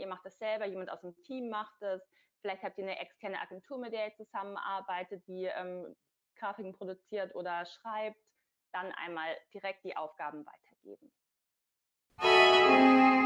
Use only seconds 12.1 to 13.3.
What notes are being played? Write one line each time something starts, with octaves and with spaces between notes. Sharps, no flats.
F#4 A4 D#5 E5 G#5 B5
C4 G#4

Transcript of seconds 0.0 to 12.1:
Ihr macht das selber, jemand aus dem Team macht es. Vielleicht habt ihr eine externe Agentur, mit der ihr zusammenarbeitet, die ähm, Grafiken produziert oder schreibt. Dann einmal direkt die Aufgaben weitergeben.